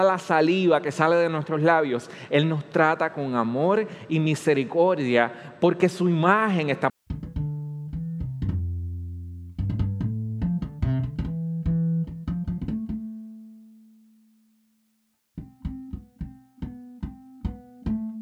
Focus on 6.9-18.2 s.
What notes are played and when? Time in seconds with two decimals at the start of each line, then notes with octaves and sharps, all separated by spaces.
7.10 D3
7.23 E3
7.36 D3
7.93 E3
8.20 C3
8.42 G2
8.49 F2
9.59 G2
9.70 A2
9.79 G2
10.01 A2
10.42 F3
10.62 D3
10.82 C3
11.03 D3
11.19 D3
11.25 E3
11.66 E3
12.07 E3
12.28 F3
12.47 F3
12.61 B3
12.68 A3
12.89 A3
15.38 C4
15.65 C4
15.93 B3
16.21 C4
16.62 B3
17.03 C4
17.45 B3
17.86 A3